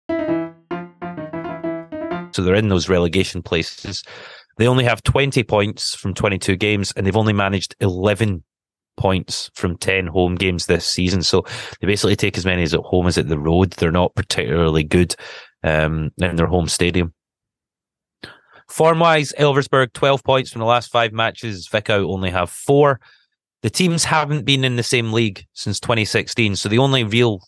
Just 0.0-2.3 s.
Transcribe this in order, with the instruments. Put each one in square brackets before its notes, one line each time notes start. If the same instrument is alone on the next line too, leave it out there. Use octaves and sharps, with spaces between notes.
[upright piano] E4
D#4
E3 E4
F3 F4
F3 F4
D#3 D#4
E3 E4
F4
E3 E4
E3 E4
D#4
E4
F3 F4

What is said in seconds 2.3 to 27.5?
So they're in those relegation places. They only have 20 points from 22 games and they've only managed 11 points from 10 home games this season. So they basically take as many as at home as at the road. They're not particularly good um, in their home stadium. Form wise, Elversberg 12 points from the last five matches. Zwickau only have four. The teams haven't been in the same league since 2016. So the only real